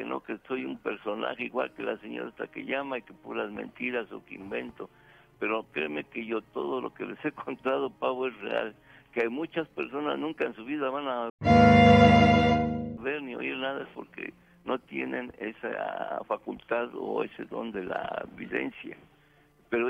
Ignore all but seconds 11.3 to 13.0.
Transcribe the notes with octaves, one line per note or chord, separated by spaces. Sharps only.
D#2 G#2 G#3 B4 F5